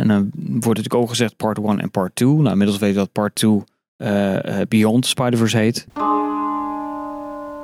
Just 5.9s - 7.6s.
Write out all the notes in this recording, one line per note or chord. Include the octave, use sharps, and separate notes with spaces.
G#3 D4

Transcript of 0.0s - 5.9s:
En dan wordt natuurlijk ook gezegd part 1 en part 2. Nou, inmiddels weten we dat part 2 eh, eh, Beyond Spider-Verse heet.